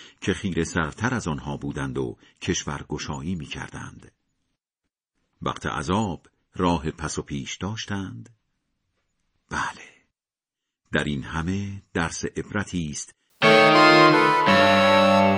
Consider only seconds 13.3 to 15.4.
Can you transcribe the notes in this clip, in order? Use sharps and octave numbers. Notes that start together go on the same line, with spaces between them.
D#3 A3 C#5 C#6
F4 C6 D#6
A4 B4
G2 C#5 E6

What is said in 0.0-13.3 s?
که خیر سرتر از آنها بودند و کشورگشایی می کردند. وقت عذاب راه پس و پیش داشتند؟ بله. در این همه درس عبرتی است